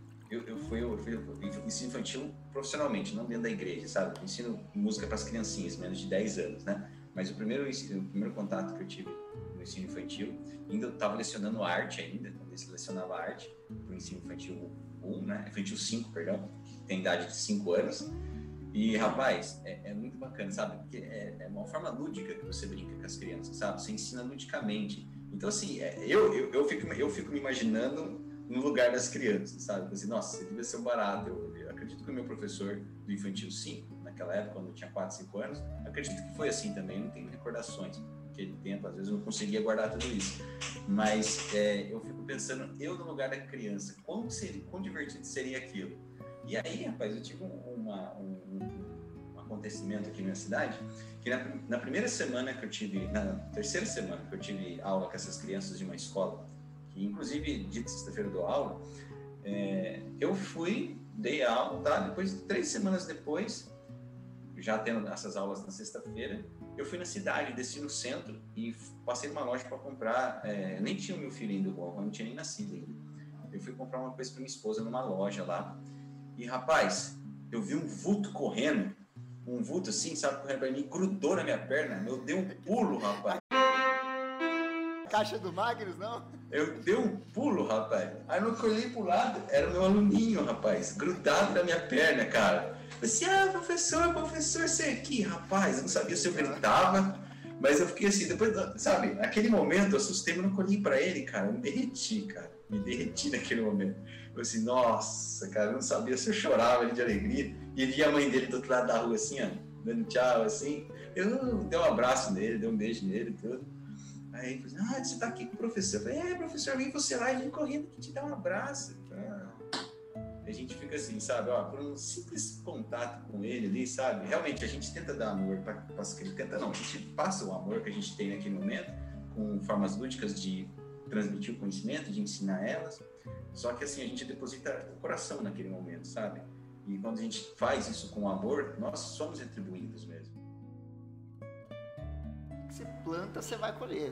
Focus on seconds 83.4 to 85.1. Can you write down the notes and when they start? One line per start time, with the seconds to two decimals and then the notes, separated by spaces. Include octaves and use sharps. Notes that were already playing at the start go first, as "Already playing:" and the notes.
83.52 C4
84.40 E4